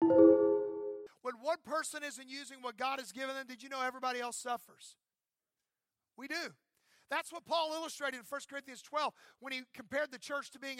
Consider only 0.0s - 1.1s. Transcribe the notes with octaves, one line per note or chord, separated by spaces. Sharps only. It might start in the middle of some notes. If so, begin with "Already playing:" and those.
E4
C5
G#4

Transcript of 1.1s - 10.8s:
When one person isn't using what God has given them, did you know everybody else suffers? We do. That's what Paul illustrated in 1 Corinthians 12 when he compared the church to being